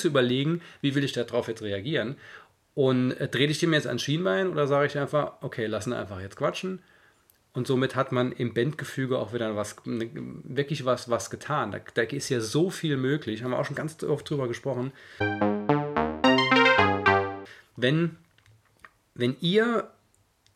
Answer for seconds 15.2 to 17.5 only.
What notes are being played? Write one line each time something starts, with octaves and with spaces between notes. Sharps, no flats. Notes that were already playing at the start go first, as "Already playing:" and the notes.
Already playing: G#2 G5
G#2
D3
D#2
C3 A#5
C6
C4 A#4
C5
G2 G#4
G2 G4